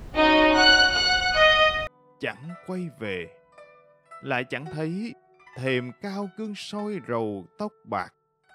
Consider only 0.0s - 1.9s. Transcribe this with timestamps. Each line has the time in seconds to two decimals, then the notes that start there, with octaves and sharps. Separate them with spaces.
0.16 C#4 D#4 F#4 D#5
0.55 F#5 F#6
0.94 F#5 F#6
1.34 D#5 D#6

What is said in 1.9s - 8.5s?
chẳng quay về. Lại chẳng thấy thềm cao cương soi rầu tóc bạc,